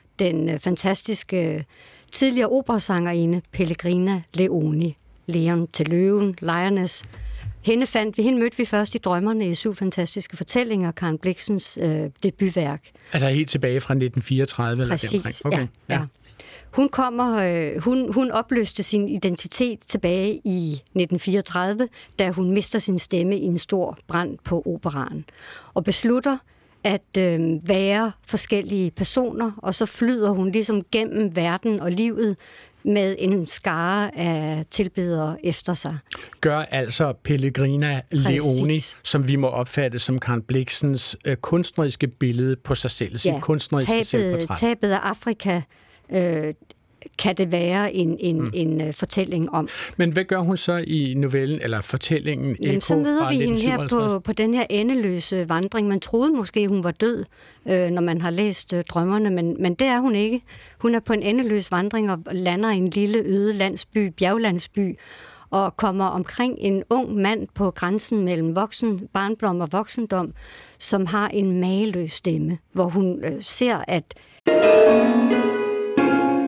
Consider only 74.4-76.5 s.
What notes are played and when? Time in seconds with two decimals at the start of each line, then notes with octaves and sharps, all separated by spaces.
74.47 F4 A#4 D#5
74.62 G4 A4 B4 D#5 E5
74.87 A#3 B3 C#4
75.30 G#4 B4
75.97 C#4 F4 C5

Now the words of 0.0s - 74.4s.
den øh, fantastiske øh, tidligere operasangerinde Pellegrina Leoni. Leon til løven, Lioness. Hende fandt vi, hende mødte vi først i Drømmerne i syv fantastiske fortællinger, Karen Bliksens øh, debutværk. Altså helt tilbage fra 1934? Præcis, eller okay. ja. ja. Hun kommer, øh, hun, hun opløste sin identitet tilbage i 1934, da hun mister sin stemme i en stor brand på operan, og beslutter at øh, være forskellige personer, og så flyder hun ligesom gennem verden og livet med en skare af tilbedere efter sig. Gør altså Pellegrina Præcis. Leoni, som vi må opfatte som Karen Bliksens øh, kunstneriske billede på sig selv, sit ja, kunstneriske tabet, selvportræt. Tabet af Afrika øh, kan det være en, en, mm. en uh, fortælling om. Men hvad gør hun så i novellen, eller fortællingen Jamen, så møder vi hende her på, på den her endeløse vandring. Man troede måske, hun var død, øh, når man har læst øh, drømmerne, men, men det er hun ikke. Hun er på en endeløs vandring og lander i en lille øde landsby, bjerglandsby, og kommer omkring en ung mand på grænsen mellem voksen, barnblom og voksendom, som har en mageløs stemme, hvor hun øh, ser, at